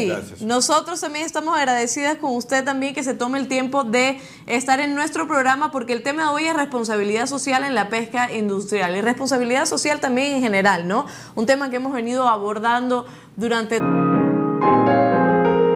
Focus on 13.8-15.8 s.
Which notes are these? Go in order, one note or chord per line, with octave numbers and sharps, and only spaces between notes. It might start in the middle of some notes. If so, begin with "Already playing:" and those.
Already playing: C#3 F3 A#3 D#4 D#6
D#3 G#3 C#4
A#2 G3 C4 D#4 G#5 C6
C#5 F5
F3 G#3 C4 G#4 C5
G#4
A#4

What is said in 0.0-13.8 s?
sí. Gracias. Nosotros también estamos agradecidas con usted también que se tome el tiempo de estar en nuestro programa porque el tema de hoy es responsabilidad social en la pesca industrial y responsabilidad social también en general, ¿no? Un tema que hemos venido abordando durante